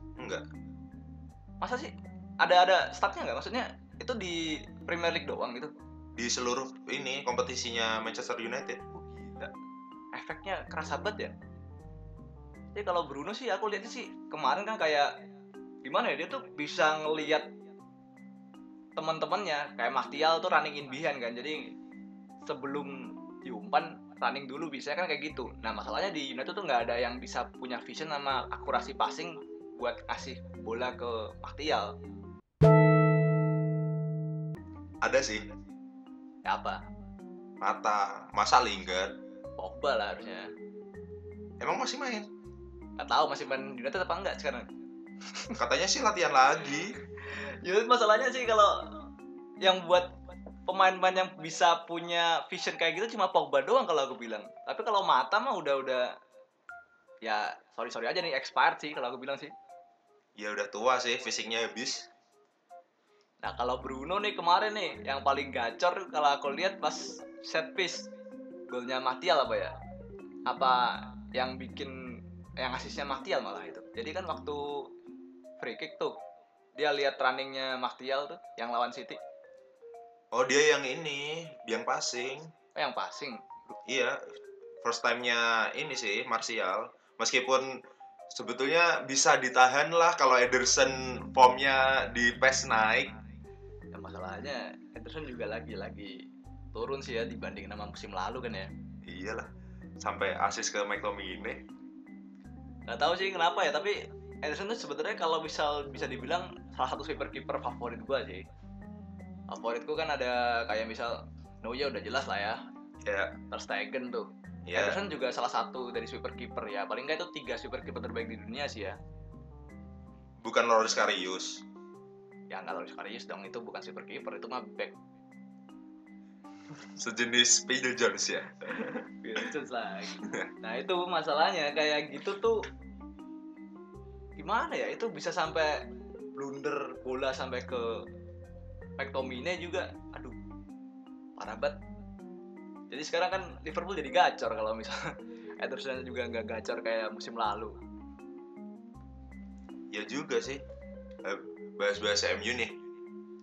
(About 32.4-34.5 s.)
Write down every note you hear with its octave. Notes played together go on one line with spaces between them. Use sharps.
D#3 A4 E5